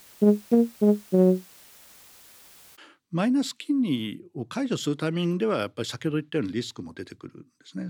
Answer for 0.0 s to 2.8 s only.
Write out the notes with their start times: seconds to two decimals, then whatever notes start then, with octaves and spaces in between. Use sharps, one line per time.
0.22 G#3
0.52 A#3
0.81 G#3
1.13 F#3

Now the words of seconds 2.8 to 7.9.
マイナス金利を解除するタイミングではやっぱり先ほど言ったようにリスクも出てくるんですね。